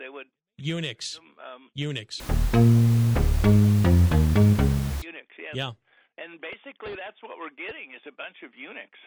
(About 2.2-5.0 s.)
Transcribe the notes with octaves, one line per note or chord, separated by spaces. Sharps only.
D#1
A#2
D1
G#2
F2
D#2
G#2
C#2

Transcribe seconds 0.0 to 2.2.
They would eunuchs. Um, eunuchs.